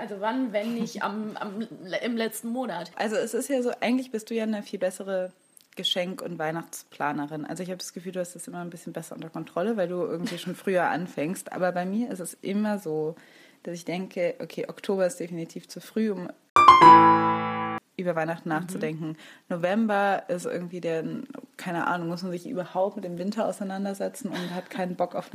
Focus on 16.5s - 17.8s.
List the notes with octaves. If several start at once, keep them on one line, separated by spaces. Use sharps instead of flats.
D6
C6
A2 E3 B5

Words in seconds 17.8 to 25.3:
über Weihnachten nachzudenken. November ist irgendwie der, keine Ahnung, muss man sich überhaupt mit dem Winter auseinandersetzen und hat keinen Bock auf